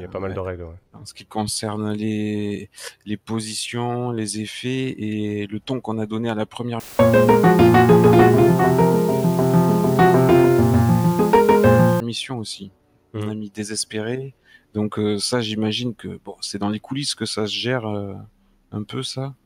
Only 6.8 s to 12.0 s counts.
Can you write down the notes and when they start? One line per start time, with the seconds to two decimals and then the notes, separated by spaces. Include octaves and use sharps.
6.99 A#2 C#5
7.13 G#3 C5
7.28 G#3 A#4
7.43 F3 F#4
7.59 A#2 F4
7.74 A#2 F#4
7.89 F3 G#4
8.04 A#2 G#4
8.13 F4
8.19 G#3 F#4
8.34 C3 F4
8.48 F3
8.59 F#4
8.64 C3
8.78 F3 A#4
8.93 G#3
9.09 C3
9.24 F3
9.39 C3
9.53 F3
9.69 G#3
9.84 C3
9.99 F3 F#4
10.14 C3
10.29 C3 F4
10.44 C3
10.58 A#2
10.74 A#2
10.89 F3
11.04 F3
11.19 G#3 G#4
11.33 G#3 A#4
11.49 G#3 A#4
11.64 A#2 C5
11.78 F3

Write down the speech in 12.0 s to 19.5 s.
mission aussi. On Mhm. a mis désespéré. Donc euh, ça j'imagine que bon c'est dans les coulisses que ça se gère euh, un peu ça.